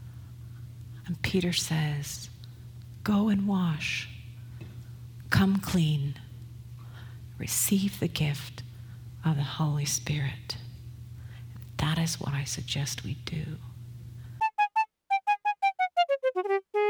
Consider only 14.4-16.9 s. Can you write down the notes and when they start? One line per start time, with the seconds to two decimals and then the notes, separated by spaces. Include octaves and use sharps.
14.41 A5
14.58 G#5
14.76 A5
15.10 G5
15.27 G#5
15.45 G#5
15.63 G5
15.79 F#5
15.97 F5
16.09 C#5
16.23 C5
16.35 F#4
16.44 G#4
16.48 G4
16.74 G#4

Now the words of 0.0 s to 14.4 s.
And Peter says, Go and wash, come clean, receive the gift of the Holy Spirit. That is what I suggest we do